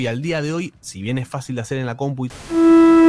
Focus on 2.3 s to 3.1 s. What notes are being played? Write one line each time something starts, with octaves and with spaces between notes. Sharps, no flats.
E4